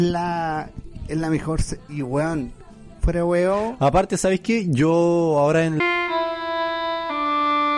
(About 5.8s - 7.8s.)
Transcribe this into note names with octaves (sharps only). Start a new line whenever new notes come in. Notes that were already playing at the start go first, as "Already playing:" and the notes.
Already playing: F4
E4
D4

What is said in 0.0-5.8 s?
la es la mejor y weón, fuera weón. Aparte, ¿sabéis qué? Yo ahora en